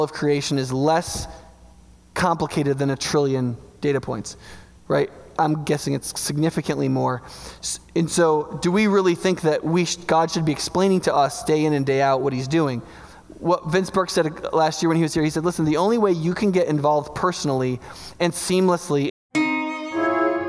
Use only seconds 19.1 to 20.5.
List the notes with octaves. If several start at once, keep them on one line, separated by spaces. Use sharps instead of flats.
C4 D#4
E4 F4 G#4 C#5